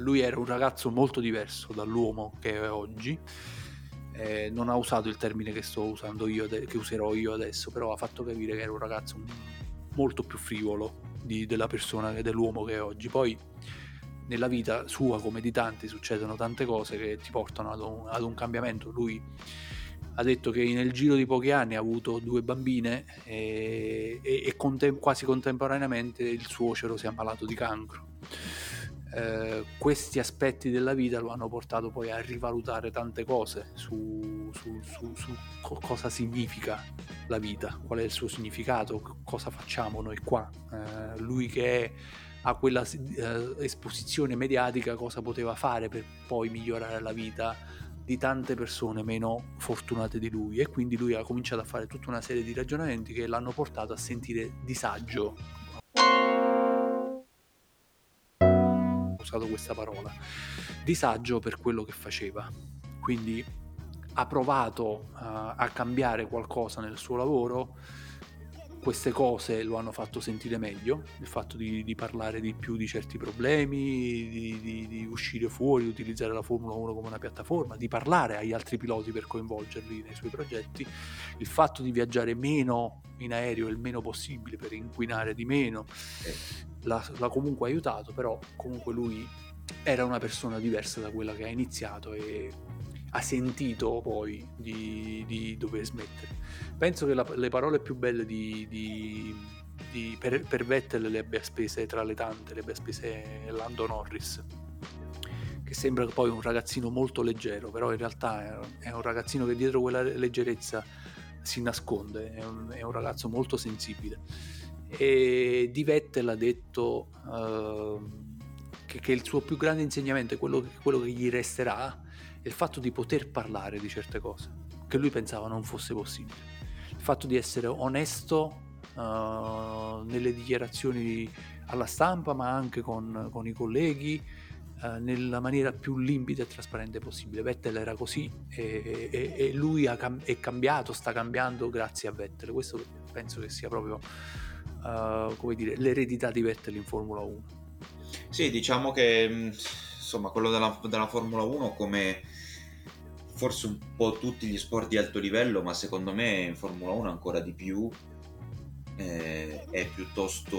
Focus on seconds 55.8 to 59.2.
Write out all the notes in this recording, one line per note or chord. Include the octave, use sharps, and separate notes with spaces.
A#3 C4 F#4 C#5 C6
F#2 B3 E5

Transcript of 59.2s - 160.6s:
usato questa parola, disagio per quello che faceva. Quindi ha provato uh, a cambiare qualcosa nel suo lavoro queste cose lo hanno fatto sentire meglio, il fatto di, di parlare di più di certi problemi, di, di, di, uscire fuori, utilizzare la Formula 1 come una piattaforma, di parlare agli altri piloti per coinvolgerli nei suoi progetti, il fatto di viaggiare meno in aereo il meno possibile per inquinare di meno, l'ha, l'ha comunque aiutato, però comunque lui era una persona diversa da quella che ha iniziato e ha sentito poi di, di dover smettere. Penso che la, le parole più belle di, di, di per, per, Vettel le abbia spese tra le tante, le abbia spese Lando Norris, che sembra poi un ragazzino molto leggero, però in realtà è, è un ragazzino che dietro quella leggerezza si nasconde, è un, è un ragazzo molto sensibile. E di Vettel ha detto uh, che, che, il suo più grande insegnamento è quello, quello che gli resterà il fatto di poter parlare di certe cose, che lui pensava non fosse possibile. Il fatto di essere onesto uh, nelle dichiarazioni alla stampa, ma anche con, con i colleghi, uh, nella maniera più limpida e trasparente possibile. Vettel era così e, e, e lui cam- è cambiato, sta cambiando grazie a Vettel. Questo penso che sia proprio uh, come dire, l'eredità di Vettel in Formula 1. Sì, diciamo che insomma quello della, della Formula 1 come forse un po' tutti gli sport di alto livello, ma secondo me in Formula 1 ancora di più eh, è piuttosto